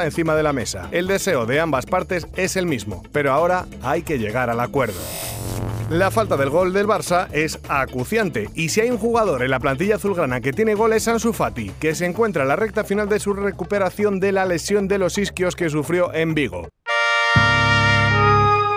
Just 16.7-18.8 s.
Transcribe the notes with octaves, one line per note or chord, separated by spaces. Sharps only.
A#4 D5 F5
C#2 G#2 B3
G#4 D#6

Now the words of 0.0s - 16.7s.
encima de la mesa. El deseo de ambas partes es el mismo, pero ahora hay que llegar al acuerdo. La falta del gol del Barça es acuciante y si hay un jugador en la plantilla azulgrana que tiene goles es Ansu Fati, que se encuentra en la recta final de su recuperación de la lesión de los isquios que sufrió en Vigo.